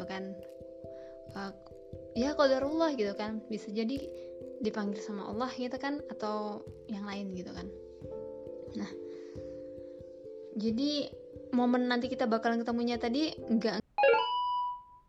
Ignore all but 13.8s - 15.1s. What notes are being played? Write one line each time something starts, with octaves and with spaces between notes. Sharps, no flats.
G#5
C#5
A#4
A5
B5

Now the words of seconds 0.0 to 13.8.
kan. Uh, ya qadarullah gitu kan. Bisa jadi dipanggil sama Allah gitu kan atau yang lain gitu kan. Nah jadi momen nanti kita bakalan ketemunya tadi nggak